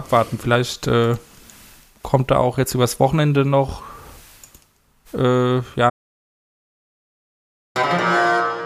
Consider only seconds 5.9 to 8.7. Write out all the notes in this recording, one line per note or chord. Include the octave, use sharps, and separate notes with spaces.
B2
C#3
F3
A#2